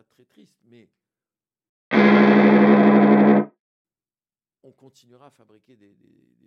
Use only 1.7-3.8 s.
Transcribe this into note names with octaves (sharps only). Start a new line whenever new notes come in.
D2 G#3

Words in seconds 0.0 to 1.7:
très triste, mais